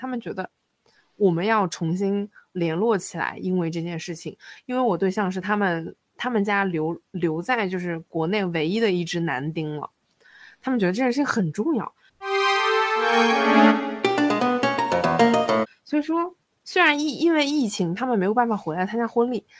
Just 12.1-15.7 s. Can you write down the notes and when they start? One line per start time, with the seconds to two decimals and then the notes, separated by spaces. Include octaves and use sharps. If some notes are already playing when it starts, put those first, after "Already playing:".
12.20 G4 G5 C6 D#6
12.53 A4
12.95 A#3 G5 G#5 C#6 G6
13.29 A3 C#4 D4 G#4
14.05 G4
14.18 D4
14.30 G#3
14.41 B3
14.63 C#4
14.79 A#5
14.92 F2
15.04 E2
15.19 A#3
15.34 D#5
15.49 A2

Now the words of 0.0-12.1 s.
他们觉得我们要重新联络起来，因为这件事情。因为我对象是他们他们家留留在就是国内唯一的一只男丁了，他们觉得这件事情很重要。